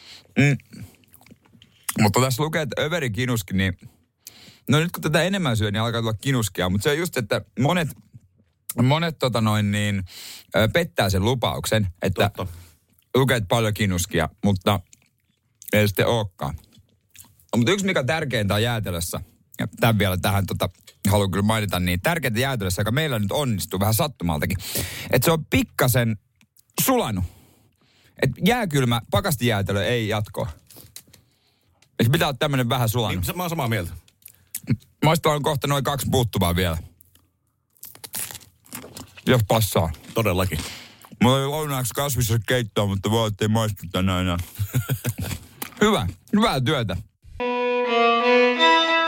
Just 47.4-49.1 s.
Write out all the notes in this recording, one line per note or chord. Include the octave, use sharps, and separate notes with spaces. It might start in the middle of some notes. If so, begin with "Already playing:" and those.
Already playing: B3
A#3
B3
E4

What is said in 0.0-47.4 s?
Mm. Mutta tässä lukee, että överi kinuski, niin... No nyt kun tätä enemmän syö, niin alkaa tulla kinuskia. Mutta se on just, että monet, monet tota noin niin, pettää sen lupauksen, että Totta. lukee että paljon kinuskia, mutta ei sitten olekaan. Mutta yksi mikä tärkeintä on jäätelössä, ja tämän vielä tähän tota, haluan kyllä mainita, niin tärkeintä jäätelössä, joka meillä nyt onnistuu vähän sattumaltakin, että se on pikkasen sulanut. Että jääkylmä pakastijäätelö ei jatkoa. Et pitää olla tämmöinen vähän sulanut. Niin, mä oon samaa mieltä. Maistellaan kohta noin kaksi puuttuvaa vielä. Jos passaa. Todellakin. Mulla oli lounaaksi kasvissa keittoa, mutta voi ettei maistu tänään enää. Hyvä. Hyvää työtä.